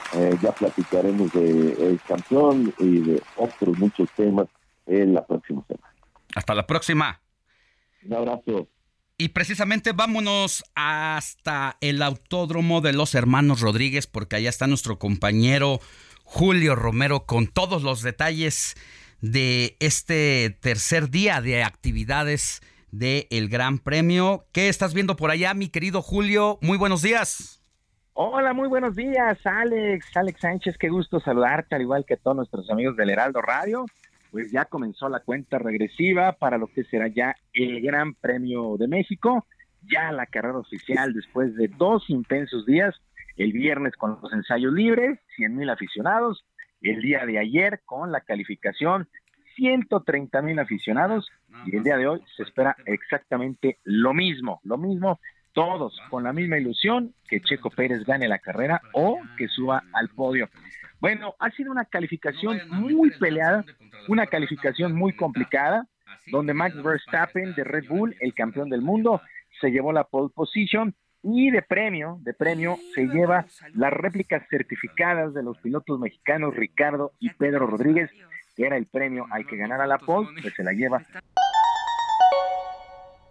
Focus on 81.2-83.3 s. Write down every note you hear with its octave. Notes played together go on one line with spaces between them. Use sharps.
F#5
G5
A5
A#5
A5
A#5
A#5
A5
F#5
C#5